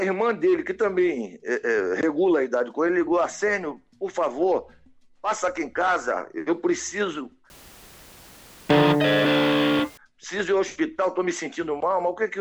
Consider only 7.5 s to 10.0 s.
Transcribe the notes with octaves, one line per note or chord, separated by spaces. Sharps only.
D3 D#3 F3
C5 D#5
D4 C5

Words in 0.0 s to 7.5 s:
irmã dele, que também é, é, regula a idade com ele, ligou: Arsênio, por favor, passa aqui em casa, eu preciso,